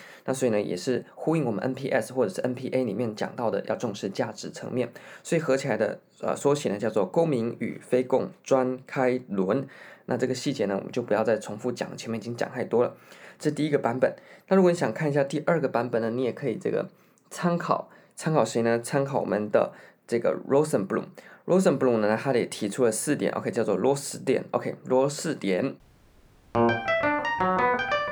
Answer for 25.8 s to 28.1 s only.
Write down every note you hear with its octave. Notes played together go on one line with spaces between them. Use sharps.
A#2
G5
E5
D4
A#5
F#3
B3
G5
D5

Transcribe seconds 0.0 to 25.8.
那所以呢也是呼应我们 NPS 或者是 NPA 里面讲到的要重视价值层面。所以合起来的呃缩写呢叫做公民与非共专开伦。那这个细节呢我们就不要再重复讲，前面已经讲太多了。这第一个版本，那如果你想看一下第二个版本呢，你也可以这个参考参考谁呢？参考我们的 这个 Rosenblum。Rosenblum 呢，他也提出了四点，OK，叫做罗斯点，OK，罗斯点。